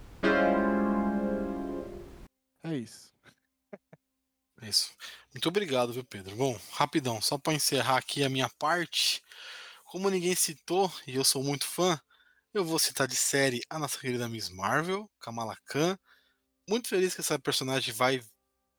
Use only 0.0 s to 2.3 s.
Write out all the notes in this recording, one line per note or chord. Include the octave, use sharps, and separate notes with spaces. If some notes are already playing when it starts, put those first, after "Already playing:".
G3 G#3 C#4 E4 F4 C5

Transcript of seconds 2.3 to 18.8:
é isso. Isso. Muito obrigado, viu, Pedro? Bom, rapidão, só para encerrar aqui a minha parte. Como ninguém citou, e eu sou muito fã, eu vou citar de série a nossa querida Miss Marvel, Kamala Khan. Muito feliz que essa personagem vai,